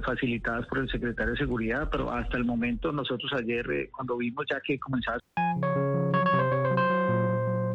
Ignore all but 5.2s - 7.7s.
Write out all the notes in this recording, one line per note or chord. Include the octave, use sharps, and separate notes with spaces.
F3 G#5
C#3
C#5
C#3
F3
F#3 C#5
C#5
C3
C5
C3 C#5
C5
F#3
C5
F#3
A#2
A#2
F#3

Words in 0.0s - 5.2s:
facilitadas por el secretario de Seguridad, pero hasta el momento nosotros ayer, eh, cuando vimos ya que comenzaba a